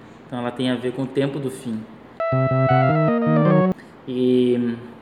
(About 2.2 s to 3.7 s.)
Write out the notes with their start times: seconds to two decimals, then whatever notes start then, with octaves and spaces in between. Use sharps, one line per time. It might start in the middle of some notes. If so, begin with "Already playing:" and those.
Already playing: E5
2.32 C3
2.51 C3
2.69 C3 F#5
2.82 F5
2.89 D#3
2.95 E5
3.08 A#3 D#5
3.22 D#3 D#5
3.36 D5
3.45 F#3 C5
3.50 C#5